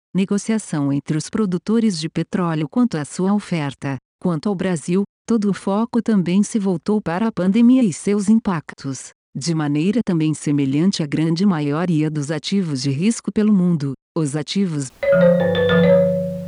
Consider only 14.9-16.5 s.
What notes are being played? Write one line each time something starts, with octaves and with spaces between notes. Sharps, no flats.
C#5
D3 F3
C5
G2 B4
B4
D3 F3 B4
C#5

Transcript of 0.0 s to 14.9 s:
Negociação entre os produtores de petróleo quanto à sua oferta. Quanto ao Brasil, todo o foco também se voltou para a pandemia e seus impactos. De maneira também semelhante à grande maioria dos ativos de risco pelo mundo, os ativos